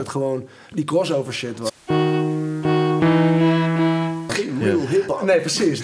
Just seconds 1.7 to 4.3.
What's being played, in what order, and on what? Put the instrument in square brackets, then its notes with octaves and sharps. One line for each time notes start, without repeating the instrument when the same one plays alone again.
[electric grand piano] D#3 [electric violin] F#4
[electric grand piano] D#3 [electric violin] F#4
[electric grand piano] E3 [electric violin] D#4
[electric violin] E4
E4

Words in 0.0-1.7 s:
het gewoon die crossover shit was.